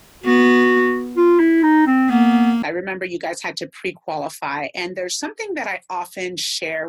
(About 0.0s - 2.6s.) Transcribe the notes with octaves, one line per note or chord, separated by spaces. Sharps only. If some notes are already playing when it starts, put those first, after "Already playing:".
B3 F#4
F4
E4
D#4
C4
A#3 B3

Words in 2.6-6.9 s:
I remember you guys had to pre qualify, and there's something that I often share